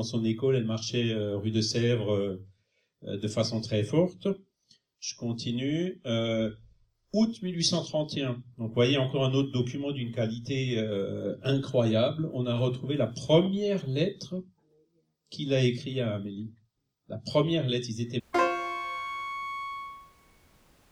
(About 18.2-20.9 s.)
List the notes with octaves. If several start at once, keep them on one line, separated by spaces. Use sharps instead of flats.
F4 C5 C#6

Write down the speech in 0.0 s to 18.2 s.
son école, elle marchait euh, rue de Sèvres euh, euh, de façon très forte. Je continue. août 1831. Donc, vous voyez encore un autre document d'une qualité incroyable. On a retrouvé la première lettre qu'il a écrite à Amélie. La première lettre. Ils étaient